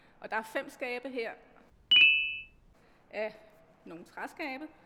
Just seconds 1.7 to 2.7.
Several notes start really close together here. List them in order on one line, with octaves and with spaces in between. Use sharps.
F#7 D#7 E7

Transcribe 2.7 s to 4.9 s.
af nogle træskabe,